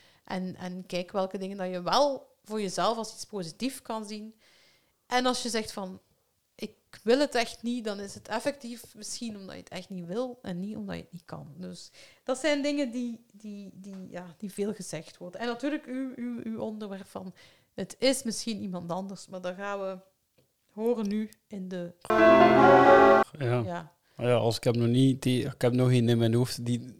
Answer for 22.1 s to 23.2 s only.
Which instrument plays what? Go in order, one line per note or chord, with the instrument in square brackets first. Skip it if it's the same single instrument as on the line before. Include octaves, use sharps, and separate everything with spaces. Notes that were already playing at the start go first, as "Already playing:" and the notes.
Already playing: [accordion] A3 [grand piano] F4 F5
[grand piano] E4 E5
[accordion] C3
[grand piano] F4 F5
[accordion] C#4
[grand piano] F#4 F#5
[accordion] A3 [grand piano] G4 G5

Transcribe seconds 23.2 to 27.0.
Ja. ja. ja, als ik heb nog niet, die, ik heb nog geen in mijn hoofd die